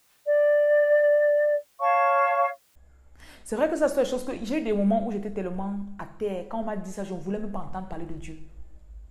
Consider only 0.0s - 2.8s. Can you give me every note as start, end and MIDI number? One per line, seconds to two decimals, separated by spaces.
0.25 1.54 74
1.80 2.46 73
1.80 2.46 77
1.80 2.46 81
1.80 2.46 85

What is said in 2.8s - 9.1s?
C'est vrai que ça, c'est des choses que j'ai eu des moments où j'étais tellement à terre. Quand on m'a dit ça, je ne voulais même pas entendre parler de Dieu.